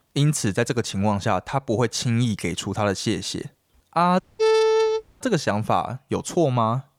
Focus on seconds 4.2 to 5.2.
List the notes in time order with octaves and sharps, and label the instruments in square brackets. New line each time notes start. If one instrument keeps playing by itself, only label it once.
[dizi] A4